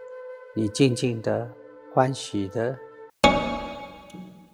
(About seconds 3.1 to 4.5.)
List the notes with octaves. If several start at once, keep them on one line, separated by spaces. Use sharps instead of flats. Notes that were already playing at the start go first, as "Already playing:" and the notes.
C#4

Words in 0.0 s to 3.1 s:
你静静的、欢喜的、